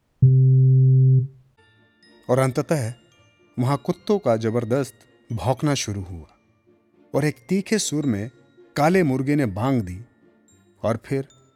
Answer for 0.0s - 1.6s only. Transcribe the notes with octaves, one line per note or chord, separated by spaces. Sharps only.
C3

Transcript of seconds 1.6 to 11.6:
और अंततः वहाँ कुत्तों का ज़बरदस्त भौंकना शुरू हुआ और एक तीखे सुर में काले मुर्गे ने बांग दी और फिर